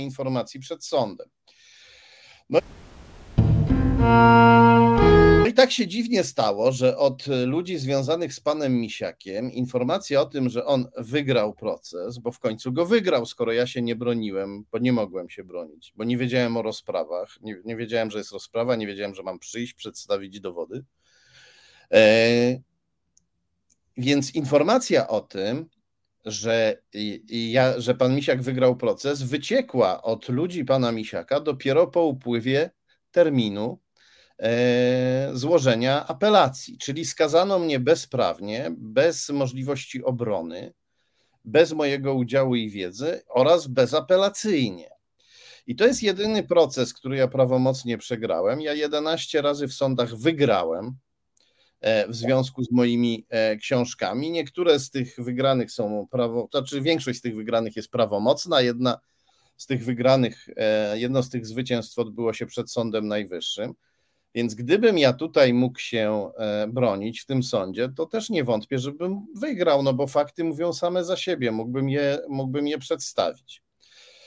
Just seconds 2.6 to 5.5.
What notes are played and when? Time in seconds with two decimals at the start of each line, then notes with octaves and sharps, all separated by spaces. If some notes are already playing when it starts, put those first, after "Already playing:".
3.38 D2 A2 D#3
3.67 F1 B1 C4
4.01 A#2 A#3
4.98 F1 E3 G#4